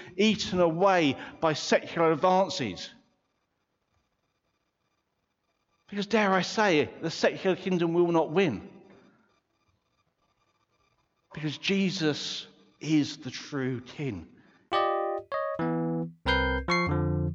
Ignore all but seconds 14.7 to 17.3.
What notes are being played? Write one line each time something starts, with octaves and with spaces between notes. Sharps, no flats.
F4 G4 D5 D#5
C#5 D#5
E3 B3
C2 C4 A#4 B4 G6 C7
F3 C#6 C7
F2 D3 F3